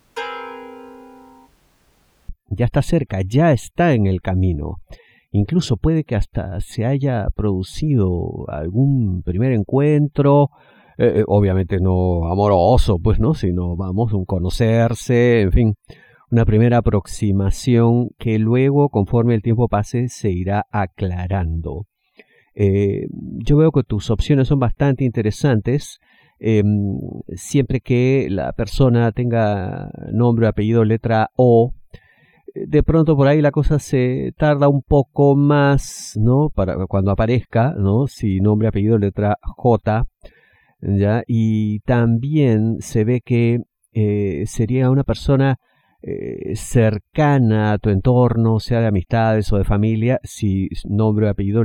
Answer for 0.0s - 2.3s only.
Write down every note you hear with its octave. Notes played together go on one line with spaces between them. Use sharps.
C4 G#4 A#4 B4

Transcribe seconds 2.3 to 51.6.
ya está cerca, ya está en el camino. Incluso puede que hasta se haya producido algún primer encuentro, eh, eh, obviamente no amoroso, pues no, sino vamos, un conocerse, en fin, una primera aproximación que luego, conforme el tiempo pase, se irá aclarando. Eh, yo veo que tus opciones son bastante interesantes. Em, siempre que la persona tenga nombre, apellido, letra O, de pronto por ahí la cosa se tarda un poco más, ¿no? Para cuando aparezca, ¿no? Si nombre, apellido, letra J, ¿ya? Y también se ve que eh, sería una persona eh, cercana a tu entorno, sea de amistades o de familia, si nombre o apellido